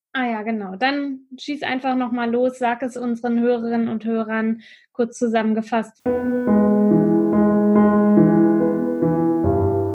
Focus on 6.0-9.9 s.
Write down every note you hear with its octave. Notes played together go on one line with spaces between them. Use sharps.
B3
G#3
E3
G#3
G#3
E3
B3
E3
G2